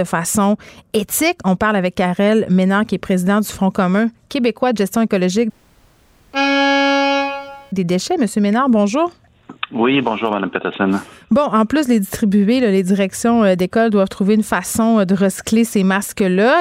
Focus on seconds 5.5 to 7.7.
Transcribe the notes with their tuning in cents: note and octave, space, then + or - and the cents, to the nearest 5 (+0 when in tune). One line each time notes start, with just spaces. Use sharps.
C#4 +5